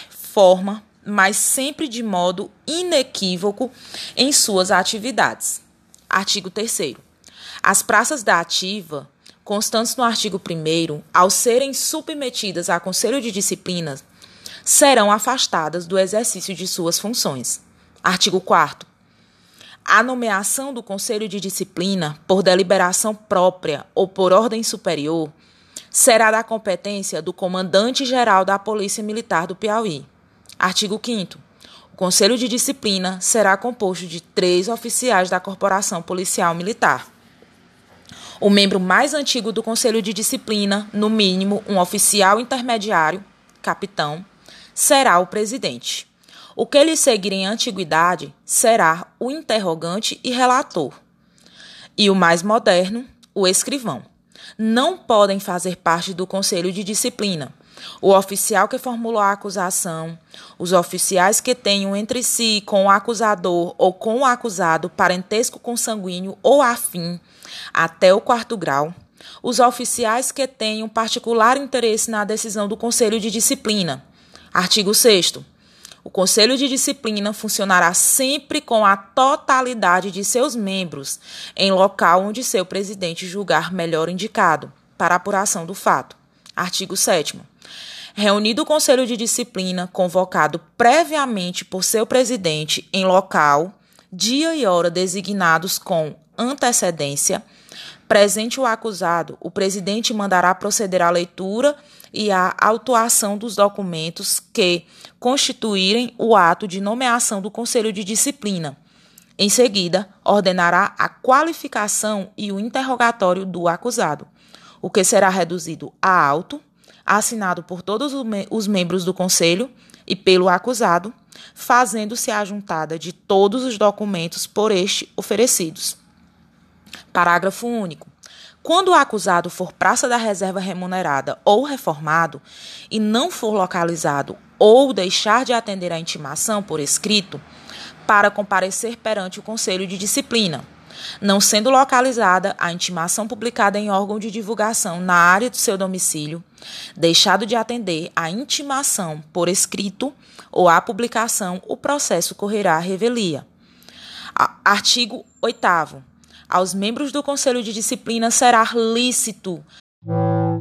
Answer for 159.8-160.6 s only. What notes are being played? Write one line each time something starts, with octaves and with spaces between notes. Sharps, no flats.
A2 E3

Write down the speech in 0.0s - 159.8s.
forma, mas sempre de modo inequívoco em suas atividades. Artigo 3 as praças da ativa, constantes no artigo 1, ao serem submetidas a conselho de disciplina, serão afastadas do exercício de suas funções. Artigo 4. A nomeação do conselho de disciplina, por deliberação própria ou por ordem superior, será da competência do comandante-geral da Polícia Militar do Piauí. Artigo 5. O conselho de disciplina será composto de três oficiais da Corporação Policial Militar. O membro mais antigo do Conselho de Disciplina, no mínimo um oficial intermediário, capitão, será o presidente. O que lhe seguir em antiguidade será o interrogante e relator. E o mais moderno, o escrivão. Não podem fazer parte do Conselho de Disciplina o oficial que formulou a acusação, os oficiais que tenham entre si com o acusador ou com o acusado parentesco consanguíneo ou afim, até o quarto grau, os oficiais que tenham particular interesse na decisão do Conselho de Disciplina. Artigo 6. O Conselho de Disciplina funcionará sempre com a totalidade de seus membros, em local onde seu presidente julgar melhor indicado, para apuração do fato. Artigo 7. Reunido o Conselho de Disciplina, convocado previamente por seu presidente em local, dia e hora designados com antecedência, presente o acusado, o presidente mandará proceder à leitura e à autuação dos documentos que constituírem o ato de nomeação do Conselho de Disciplina, Em seguida, ordenará a qualificação e o interrogatório do acusado, o que será reduzido a auto, assinado por todos os membros do Conselho e pelo acusado, fazendo-se a juntada de todos os documentos por este oferecidos. Parágrafo único. Quando o acusado for praça da reserva remunerada ou reformado e não for localizado ou deixar de atender à intimação por escrito, para comparecer perante o Conselho de Disciplina, não sendo localizada a intimação publicada em órgão de divulgação na área do seu domicílio, deixado de atender à intimação por escrito ou à publicação, o processo correrá à revelia. Artigo 8 aos membros do Conselho de Disciplina será lícito